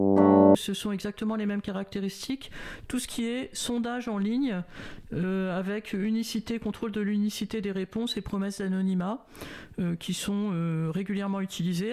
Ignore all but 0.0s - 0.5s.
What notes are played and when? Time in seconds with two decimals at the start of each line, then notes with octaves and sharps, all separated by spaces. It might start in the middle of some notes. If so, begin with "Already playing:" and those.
Already playing: G2
0.16 F#3 A3 D4 G4